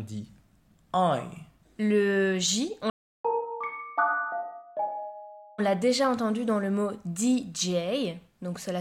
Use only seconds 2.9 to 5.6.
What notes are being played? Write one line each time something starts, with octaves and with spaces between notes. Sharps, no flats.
A#4 A5 A#5
D6 C#7
F5 A5 D6 D#6 F#6
F5
D#5 G#5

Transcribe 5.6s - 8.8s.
l'a déjà entendu dans le mot DJ, donc cela